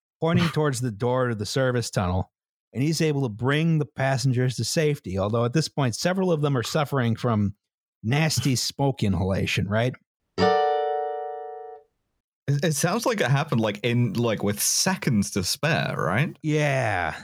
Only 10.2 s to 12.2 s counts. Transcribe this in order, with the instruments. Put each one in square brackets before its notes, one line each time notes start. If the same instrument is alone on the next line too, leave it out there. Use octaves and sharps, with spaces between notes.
[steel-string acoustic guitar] A4 A#4 C#5 D5 F#5